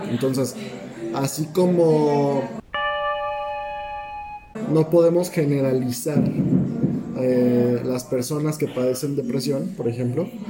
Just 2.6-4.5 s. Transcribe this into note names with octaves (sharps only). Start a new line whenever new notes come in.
D5 G#5